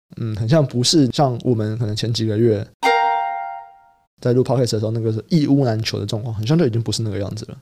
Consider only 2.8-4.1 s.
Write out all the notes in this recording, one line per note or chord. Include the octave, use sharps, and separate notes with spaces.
A#4 F5 G5 A#5